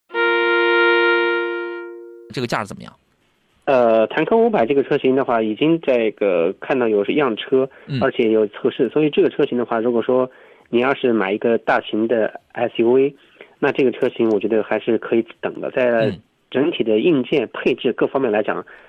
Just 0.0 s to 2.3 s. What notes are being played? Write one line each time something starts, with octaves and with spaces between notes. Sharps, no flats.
F4 A#4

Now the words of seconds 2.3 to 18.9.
这个价怎么样？呃，坦克五百这个车型的话，已经这个看到有是样车，嗯而且有测试，所以这个车型的话，如果说 你要是买一个大型的 SUV，那这个车型我觉得还是可以等的，在嗯整体的硬件配置各方面来讲，